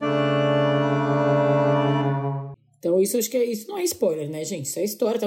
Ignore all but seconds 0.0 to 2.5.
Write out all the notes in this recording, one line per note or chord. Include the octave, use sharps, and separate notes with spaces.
C#3 A3 D4 D5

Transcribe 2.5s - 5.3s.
Então isso acho que é, isso não é spoiler, né, gente? Isso é história, tá?